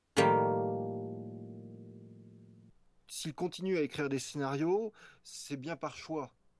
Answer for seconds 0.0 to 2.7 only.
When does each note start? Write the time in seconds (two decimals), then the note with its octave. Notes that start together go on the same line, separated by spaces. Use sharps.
0.17 A2 D#3 F3 G3 A#3 G4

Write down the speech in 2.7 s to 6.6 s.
S'il continue à écrire des scénarios, c'est bien par choix